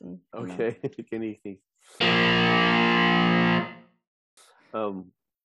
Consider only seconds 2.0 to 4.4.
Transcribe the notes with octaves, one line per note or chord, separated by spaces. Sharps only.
F3 A#3